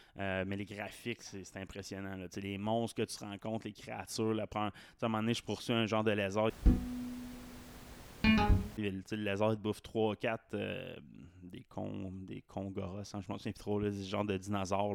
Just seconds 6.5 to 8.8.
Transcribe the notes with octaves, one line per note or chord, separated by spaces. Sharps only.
B3
A3
G#3
G#3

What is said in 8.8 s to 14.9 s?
Il le lézard, il te bouffe 3 4 des cons, des congoras. hein, je me souviens plus trop. Là, ce genre de dinosaures.